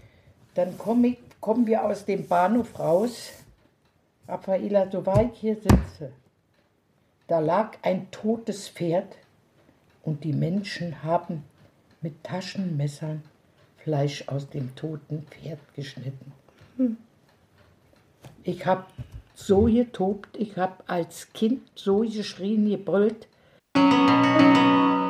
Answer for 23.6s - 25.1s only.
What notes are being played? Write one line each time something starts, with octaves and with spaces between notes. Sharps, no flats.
F#3 C#4
B3
B2
F#4
D#4
F#3 C#4
B3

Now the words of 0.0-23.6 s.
dann komm ich, kommen wir aus dem Bahnhof raus. Raffaela, so weit ich hier sitze, da lag ein totes Pferd und die Menschen haben mit Taschenmessern Fleisch aus dem toten Pferd geschnitten. Ich habe so getobt, ich habe als Kind so geschrien, gebrüllt.